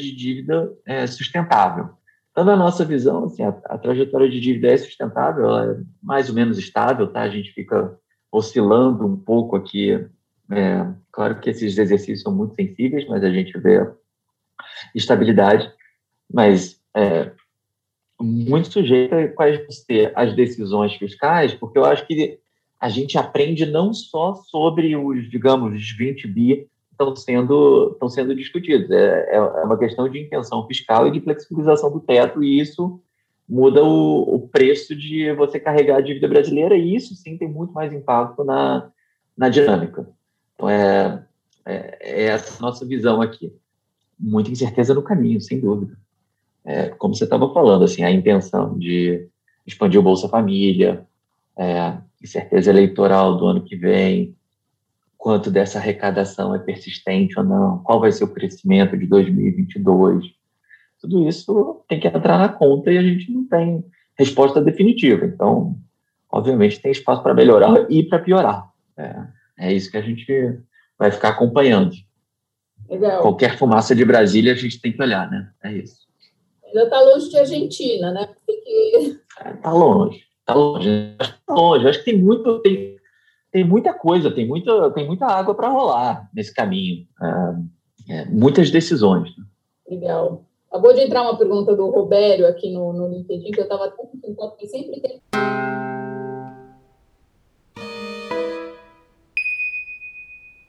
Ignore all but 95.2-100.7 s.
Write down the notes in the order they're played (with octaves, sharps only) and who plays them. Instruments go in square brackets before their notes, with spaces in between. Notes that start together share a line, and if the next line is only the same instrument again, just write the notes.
[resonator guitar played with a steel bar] C3 [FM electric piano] G#3 G4
[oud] G#3 A#4 [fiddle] D5 D#5
[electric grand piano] E4 [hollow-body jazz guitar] B4
[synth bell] D#7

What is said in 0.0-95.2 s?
de dívida é, sustentável. Então, na nossa visão, assim, a, a, trajetória de dívida é sustentável, ela é mais ou menos estável, tá? A gente fica oscilando um pouco aqui. É, claro que esses exercícios são muito sensíveis, mas a gente vê estabilidade. Mas é, muito sujeita a quais ser as decisões fiscais, porque eu acho que a gente aprende não só sobre os, digamos, os 20 bi estão sendo, estão sendo discutidos. É, é, é uma questão de intenção fiscal e de flexibilização do teto, e isso muda o, o preço de você carregar a dívida brasileira, e isso sim tem muito mais impacto na, na dinâmica. Então, é, é, é essa nossa visão aqui. Muita incerteza no caminho, sem dúvida. É, como você estava falando, assim, a intenção de expandir o Bolsa Família, é, incerteza eleitoral do ano que vem, quanto dessa arrecadação é persistente ou não, qual vai ser o crescimento de 2022. Tudo isso tem que entrar na conta e a gente não tem resposta definitiva. Então, obviamente, tem espaço para melhorar e para piorar. É, É isso que a gente vai ficar acompanhando. Legal. Qualquer fumaça de Brasília a gente tem que olhar, né? É isso. Ainda está longe de Argentina, né? Porque... Tá longe, tá longe. Tá longe. Acho que tem muito, tem, tem muita coisa, tem muita, tem muita água para rolar nesse caminho. É, é, muitas decisões. Né? Legal. Acabou de entrar uma pergunta do Robério aqui no, no LinkedIn, que eu estava sempre tem